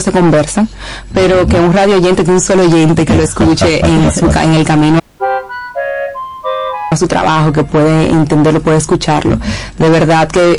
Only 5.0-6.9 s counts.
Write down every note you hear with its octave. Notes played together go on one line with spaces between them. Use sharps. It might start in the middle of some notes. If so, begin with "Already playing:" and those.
G4 C5 B5 F6
B5 F#6
C#5 D#5 F5
C6
C5 D#5 B5 D6
G#5 B5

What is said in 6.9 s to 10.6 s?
a su trabajo, que puede entenderlo, puede escucharlo. De verdad que